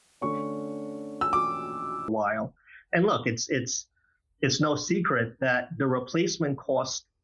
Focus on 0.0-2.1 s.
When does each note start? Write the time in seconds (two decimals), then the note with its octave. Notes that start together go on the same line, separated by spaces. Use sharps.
0.21 D3 A3 C#4 C#6
1.21 E6
1.33 D6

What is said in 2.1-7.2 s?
while. And look, it's, it's, it's no secret that the replacement cost